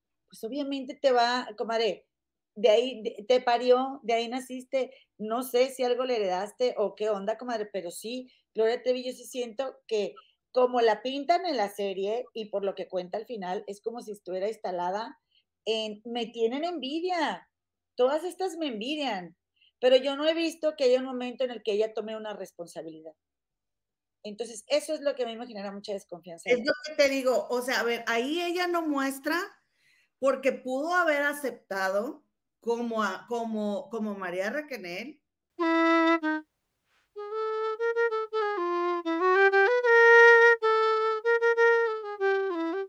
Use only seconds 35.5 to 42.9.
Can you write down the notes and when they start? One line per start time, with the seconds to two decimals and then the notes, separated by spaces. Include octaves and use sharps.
35.59 F4
35.63 E4
36.22 D#4
37.16 G#4
37.32 A4
37.79 A#4
37.95 A#4
38.10 A4
38.32 A4
38.42 G#4
38.57 F4
39.05 E4
39.20 F#4
39.35 G4
39.51 G4
39.67 B4
39.82 B4
39.87 A#4
40.62 A4
41.24 A#4
41.40 A#4
41.56 A#4
41.87 A4
42.03 G#4
42.19 G4
42.50 F4
42.55 E4
42.73 G4